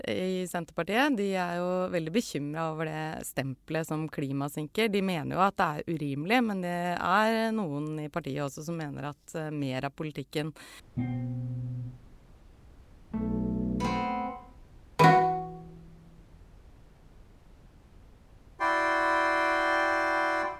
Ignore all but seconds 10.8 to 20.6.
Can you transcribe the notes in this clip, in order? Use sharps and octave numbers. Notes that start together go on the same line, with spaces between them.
B2 B3 C4
B1 A3
B3 C4
E3 F#4
E4 F#4 D5 G5 C6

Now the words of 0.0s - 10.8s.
i Senterpartiet. De er jo veldig bekymra over det stempelet som klimasinker. De mener jo at det er urimelig, men det er noen i partiet også som mener at eh, mer av politikken